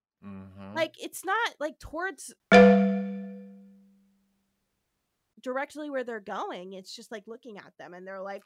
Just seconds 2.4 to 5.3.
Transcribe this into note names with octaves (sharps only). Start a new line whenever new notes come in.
G3 B4 F5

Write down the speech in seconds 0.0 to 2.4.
Mhm. Like it's not like towards